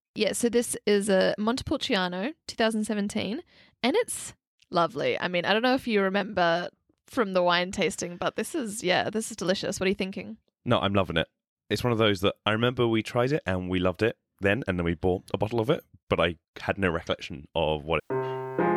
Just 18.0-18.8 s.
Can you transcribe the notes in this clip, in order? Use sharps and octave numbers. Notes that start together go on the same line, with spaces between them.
C3
F3 G#3